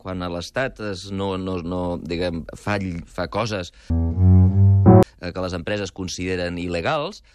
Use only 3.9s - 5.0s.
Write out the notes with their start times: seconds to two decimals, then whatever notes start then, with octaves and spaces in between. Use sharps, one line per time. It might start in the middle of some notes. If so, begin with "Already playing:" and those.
Already playing: E2
4.15 F#2
4.51 G2
4.86 A2 F#3